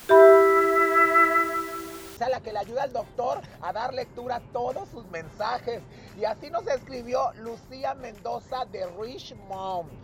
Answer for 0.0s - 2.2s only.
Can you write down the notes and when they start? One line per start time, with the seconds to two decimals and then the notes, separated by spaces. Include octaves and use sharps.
0.09 E4 G4 E5 B5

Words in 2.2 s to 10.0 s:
sea, la que le ayuda al doctor a dar lectura a todos sus mensajes. Y así nos escribió Lucía Mendoza de Rich Mom.